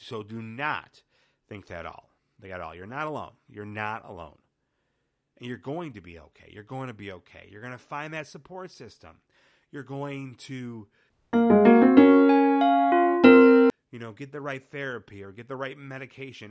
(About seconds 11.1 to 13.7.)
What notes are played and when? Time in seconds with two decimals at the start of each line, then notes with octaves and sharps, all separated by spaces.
11.33 A#3 F5
11.50 G#3
11.65 A#3 F#4
11.82 C4
11.97 C#4 A#4
12.29 G#5
12.61 F5
12.92 F4
13.24 C4 A#4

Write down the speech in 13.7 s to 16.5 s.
you know, get the right therapy or get the right medication.